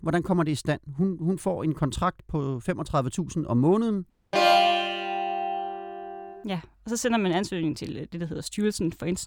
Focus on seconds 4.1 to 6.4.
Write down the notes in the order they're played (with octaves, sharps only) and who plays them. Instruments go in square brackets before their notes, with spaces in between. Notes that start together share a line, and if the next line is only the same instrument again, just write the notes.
[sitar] G3 F4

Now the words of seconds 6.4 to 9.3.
Ja, og så sender man ansøgning til øh, det, der hedder Styrelsen for